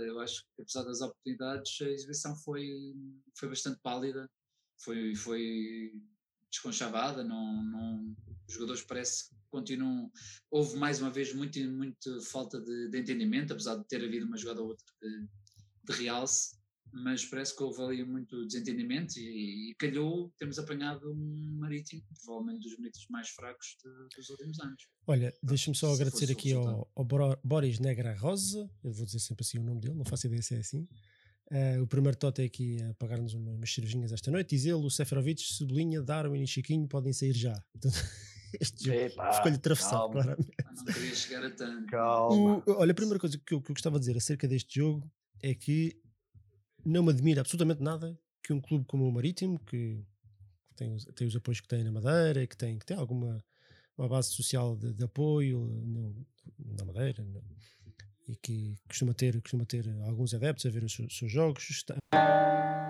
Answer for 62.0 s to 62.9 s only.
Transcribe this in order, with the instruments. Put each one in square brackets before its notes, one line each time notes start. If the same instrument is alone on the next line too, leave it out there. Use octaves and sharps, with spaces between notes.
[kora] D#3 D4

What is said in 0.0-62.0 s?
Eu acho que, apesar das oportunidades, a exibição foi, foi bastante pálida, foi, foi desconchavada. Não, não, os jogadores parece que continuam. Houve mais uma vez muito, muito falta de, de entendimento, apesar de ter havido uma jogada ou outra de, de realce mas parece que houve ali muito desentendimento e, e calhou temos apanhado um marítimo, provavelmente dos bonitos mais fracos de, dos últimos anos. Olha, deixa-me só Se agradecer aqui ao, ao, Boris Negra Rosa, eu vou dizer sempre assim o nome dele, não faço ideia se é assim. Uh, o primeiro tote é aqui a pagar-nos umas cervejinhas esta noite. Diz ele, o Seferovic, Cebolinha, Darwin e Chiquinho podem sair já. Portanto, este jogo ficou-lhe atravessado, claramente. Ah, não queria chegar a tanto. Calma. O, olha, a primeira coisa que eu, que eu gostava de dizer acerca deste jogo é que não me admira absolutamente nada que um clube como o Marítimo, que tem os, tem os apoios que tem na Madeira, que tem, que tem alguma uma base social de, de apoio no, na Madeira no, e que costuma ter, costuma ter alguns adeptos a ver os seus, seus jogos, é